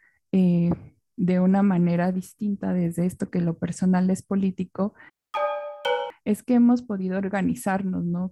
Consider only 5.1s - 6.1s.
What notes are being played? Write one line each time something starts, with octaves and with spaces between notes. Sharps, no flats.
D5 G#5 A5 D#6
B4 C#5 G#5 A#5 F#6 G7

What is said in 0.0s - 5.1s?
eh, de una manera distinta desde esto que lo personal es político,